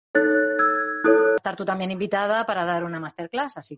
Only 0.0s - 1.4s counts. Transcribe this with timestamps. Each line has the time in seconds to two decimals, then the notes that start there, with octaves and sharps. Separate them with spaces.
0.15 D#4 A4 C#5 F#6 A6
0.59 E6 G#6
1.04 E4 A4 C#5 D#6 F#6